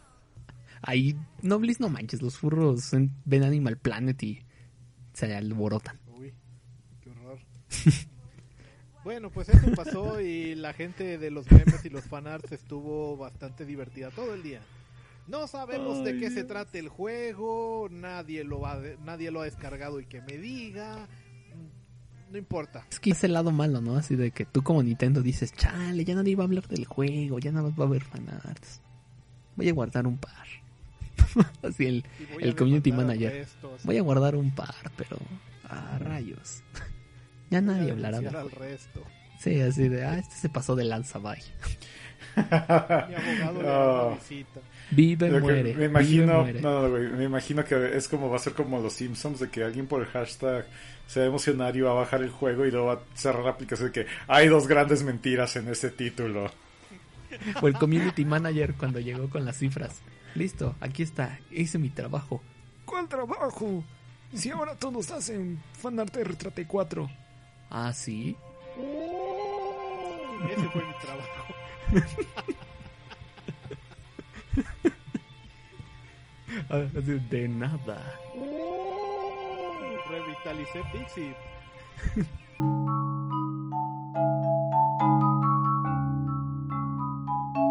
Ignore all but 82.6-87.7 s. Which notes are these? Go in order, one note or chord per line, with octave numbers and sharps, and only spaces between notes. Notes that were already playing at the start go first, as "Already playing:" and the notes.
Already playing: C#3 G#3 D#4 A5
C#6 E6
C#3 G#3 D#4 B5 D#6
F#5 A5
C#3 G#3 D#4 E5 G#5
E5 G#5
F#5 A5
C#3 G#3 D#4 G#5 B5
B5 D#6
C#6 E6
C#6 E6
D#2 C#3 G#3 C#4
C#6 E6
D#2 C#3 G#3 C#4 C#6 E6
B5 D#6
G#5 B5
C#4 E5 G#5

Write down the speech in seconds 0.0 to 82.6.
ahí, Noblis, no manches, los furros en- ven Animal Planet y se alborotan. Uy, qué horror. bueno, pues eso pasó y la gente de los memes y los fanarts estuvo bastante divertida todo el día. No sabemos de qué se trata el juego, nadie lo va, nadie lo ha descargado y que me diga. No importa. Es que es el lado malo, ¿no? Así de que tú como Nintendo dices, chale, ya nadie va a hablar del juego, ya nada más va a haber fanarts. Voy a guardar un par. Así el, Y voy a el community manager. resto. Voy a guardar un par, pero... Ah, rayos. ya a nadie hablará denunciar al resto. Sí, así de, ah, este se pasó de lanza, bye. Mi abogado una visita. Vive, muere. me vive, imagino, muere. no, no, güey, me imagino que es como va a ser como los Simpsons de que alguien por el hashtag se va a emocionar y va a bajar el juego y luego va a cerrar la aplicación de que hay dos grandes mentiras en ese título. O el community manager cuando llegó con las cifras. Listo, aquí está, hice mi trabajo. ¿Cuál trabajo? Si ahora todos hacen fanart de Retrate 4. Ah, sí. Ese fue mi trabajo. Ah, De nada. Revitalicé Pixie.